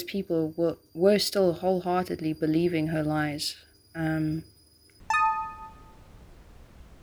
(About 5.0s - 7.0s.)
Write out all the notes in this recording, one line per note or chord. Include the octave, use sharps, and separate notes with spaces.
A5 D#6